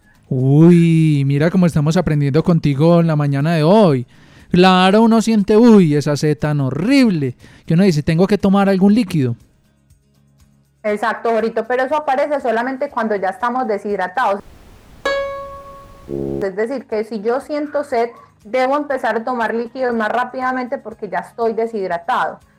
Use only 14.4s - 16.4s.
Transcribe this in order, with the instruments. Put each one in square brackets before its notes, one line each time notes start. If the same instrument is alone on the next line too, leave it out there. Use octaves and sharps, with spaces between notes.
[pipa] C#5
[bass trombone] C#2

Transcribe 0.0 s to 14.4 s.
Uy, mira cómo estamos aprendiendo contigo en la mañana de hoy. Claro, uno siente, uy, esa sed tan horrible, que uno dice, tengo que tomar algún líquido. Exacto, Jorito, pero eso aparece solamente cuando ya estamos deshidratados.